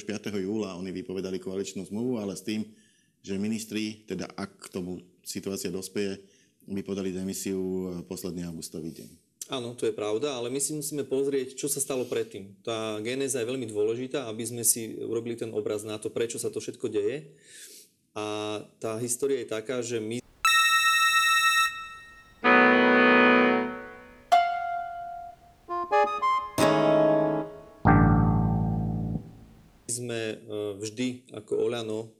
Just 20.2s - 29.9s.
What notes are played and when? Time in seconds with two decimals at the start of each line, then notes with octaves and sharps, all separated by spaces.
20.45 E6 A#6
22.44 A2 D#3 F#3 B3
24.32 F5 F#5 F6
25.69 F4
25.92 G#4 D5 G#5
26.06 D#6
26.22 C6
26.58 D#3 E3 G#3 A3 C#4
27.85 A1 G2 D3 G4